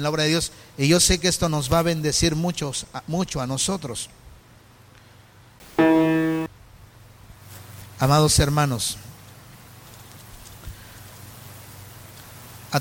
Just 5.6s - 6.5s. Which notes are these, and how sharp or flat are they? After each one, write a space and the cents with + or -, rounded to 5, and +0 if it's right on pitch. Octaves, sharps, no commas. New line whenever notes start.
E3 -45